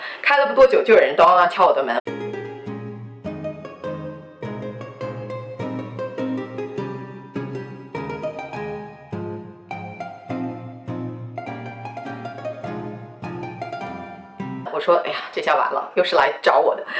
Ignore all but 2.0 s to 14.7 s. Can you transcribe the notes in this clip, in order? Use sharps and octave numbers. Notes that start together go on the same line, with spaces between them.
A#2 G#3 C#4 A#4
G#4
G4
G#4
A#2 G#3 C#4
F2 D#3 G#3 D#4 D#5
D#5
C#5
F2 D#3 G#3 D#4 C5
C2 A#2 G#3 D#4 A#4
C5
C#5
C2 A#2 G#3 D#4 C5
C5
A#2 G3 C4 D#4 A#4
C#5
C5
A#2 G3 C4 D#4 A#4
G4
G#4
C3 G3 C#4 G4
C3 G3 C#4 G#4
G4
D#2 C#3 G#3 A#4
A#4
D#5
G5
D#2 C#3 G#3 G#5
G#2 F3 G#3
G#2 F3 G5
F5
A#2 F3 C4 D#4 F5
A#2 F3 C4 D#4
F5
A#2 G3 A#3 C#4 G5
G5
G#5
F5
A#2 G3 A#3 C#4 G5
F5
C#5
D#5
C2 A#2 F3 G#3 D#4 F5
C2 A#2 F3 G#3 D#4 G#5
G5
F5
F5
C3 G3 G5
F2
C3 G3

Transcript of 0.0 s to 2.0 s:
开了不多久，就有人咚咚敲我的门。